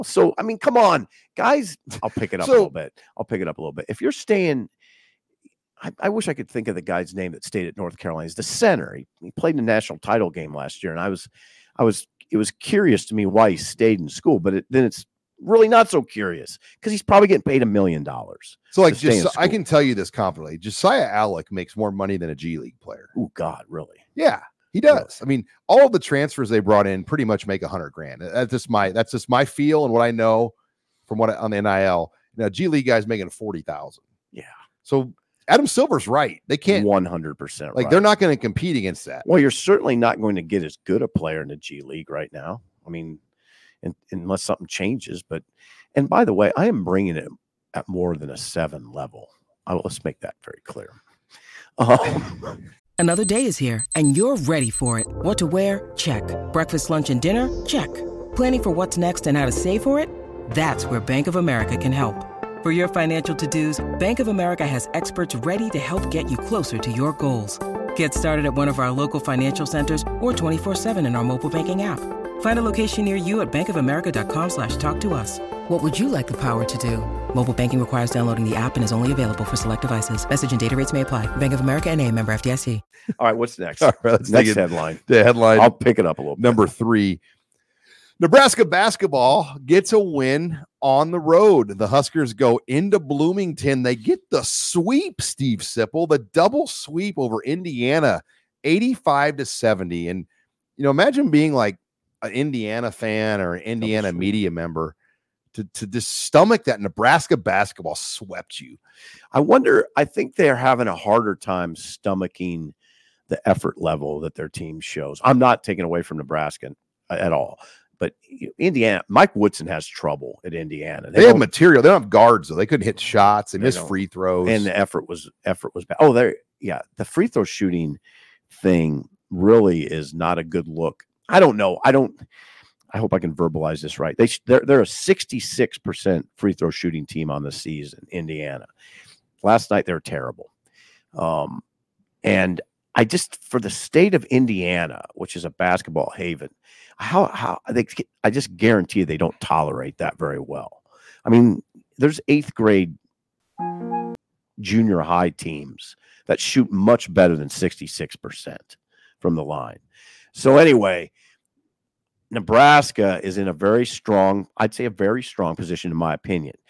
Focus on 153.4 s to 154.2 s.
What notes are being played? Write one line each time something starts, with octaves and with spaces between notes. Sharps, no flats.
F3 G#5
A#3
G#5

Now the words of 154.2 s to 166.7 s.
junior high teams that shoot much better than 66% from the line. So anyway, Nebraska is in a very strong, I'd say a very strong position in my opinion,